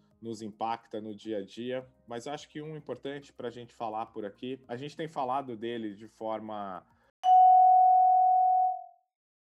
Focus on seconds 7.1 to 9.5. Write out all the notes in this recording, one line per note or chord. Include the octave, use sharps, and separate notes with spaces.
F5 F#5